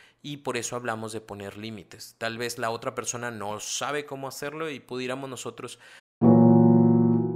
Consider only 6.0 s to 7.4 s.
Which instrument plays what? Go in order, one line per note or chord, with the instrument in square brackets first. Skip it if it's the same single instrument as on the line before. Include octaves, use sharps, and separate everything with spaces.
[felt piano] A#2 E3 F#3 A#3